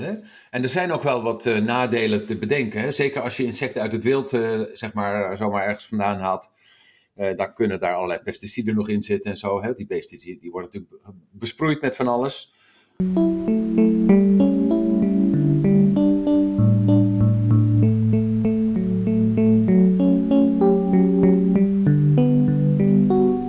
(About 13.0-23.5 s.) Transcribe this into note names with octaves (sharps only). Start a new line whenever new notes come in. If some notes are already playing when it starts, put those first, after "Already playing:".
Already playing: F#3
E4
A3
A3
G3
C#4
E4
G3
D3
G3
D4
D4
A2
D4
A2
A2
A3
A3
A3
F#3
A3
A3
F#3
C#4
C#4
G4
F#3
F#3
G3
D3
B3
D3
G3
F#4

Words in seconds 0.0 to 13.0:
Hè? En er zijn ook wel wat uh, nadelen te bedenken. Hè? Zeker als je insecten uit het wild, uh, zeg maar, zomaar ergens vandaan haalt. Uh, dan kunnen daar allerlei pesticiden nog in zitten en zo. Hè? Die pesticiden die worden natuurlijk besproeid met van alles.